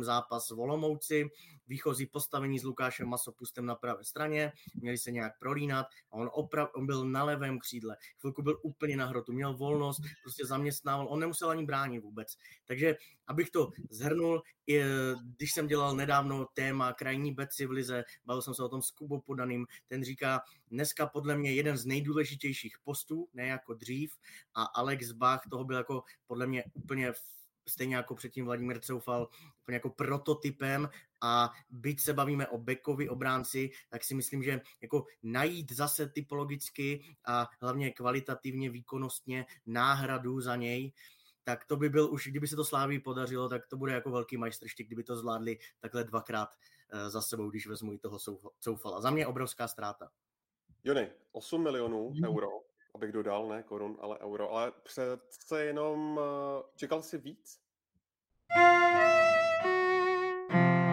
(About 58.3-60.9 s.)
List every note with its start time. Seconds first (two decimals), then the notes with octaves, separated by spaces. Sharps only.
58.52 F4 F5
58.99 E5
59.61 F#4
60.50 C3 F3